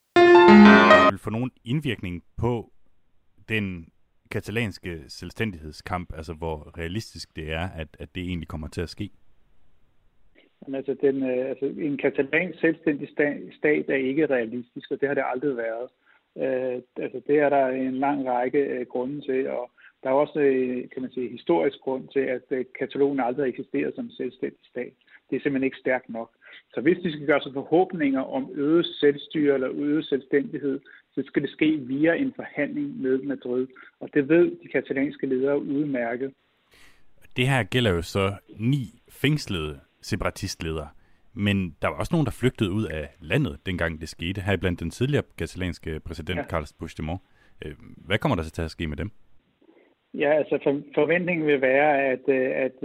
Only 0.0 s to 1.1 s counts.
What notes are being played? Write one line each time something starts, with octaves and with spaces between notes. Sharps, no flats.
F4
A5
G#3
F#2
D#5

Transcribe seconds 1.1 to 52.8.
vil få nogen indvirkning på den katalanske selvstændighedskamp, altså hvor realistisk det er, at, at det egentlig kommer til at ske? Jamen, altså, den, altså, en katalansk selvstændig stat er ikke realistisk, og det har det aldrig været. Øh, altså, det er der en lang række øh, grunde til, og der er også, øh, kan man sige, historisk grund til, at øh, Katalonien aldrig har eksisteret som selvstændig stat. Det er simpelthen ikke stærkt nok. Så hvis de skal gøre sig forhåbninger om øget selvstyre eller øget selvstændighed, så skal det ske via en forhandling med Madrid. Og det ved de katalanske ledere udmærket. Det her gælder jo så ni fængslede separatistledere. Men der var også nogen, der flygtede ud af landet, dengang det skete. Her blandt den tidligere katalanske præsident, ja. Carles Puigdemont. Øh, hvad kommer der så til at ske med dem? Ja, altså for, forventningen vil være, at, øh, at,